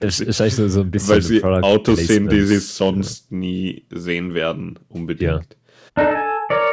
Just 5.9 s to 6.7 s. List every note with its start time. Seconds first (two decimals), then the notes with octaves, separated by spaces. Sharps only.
5.97 D4 D#4 A4
6.11 A4 G#5
6.50 A#4 C#5 D5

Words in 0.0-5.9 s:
Es ist eigentlich so, so ein bisschen. Weil sie Autos sehen, die sie sonst ja. nie sehen werden, unbedingt.